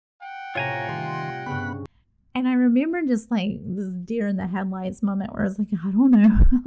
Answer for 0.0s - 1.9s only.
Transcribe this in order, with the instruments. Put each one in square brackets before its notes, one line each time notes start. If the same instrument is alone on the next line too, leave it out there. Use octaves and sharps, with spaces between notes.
[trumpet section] F#5 G5
[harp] A2 C3 [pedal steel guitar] F4 G#5 A#5 [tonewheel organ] C#5
[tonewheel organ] D#3 C6 [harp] G3
[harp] G2 C#3 [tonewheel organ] B3 B5 F#6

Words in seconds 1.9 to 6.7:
and I remember just like this deer in the headlights moment where I was like, I don't know.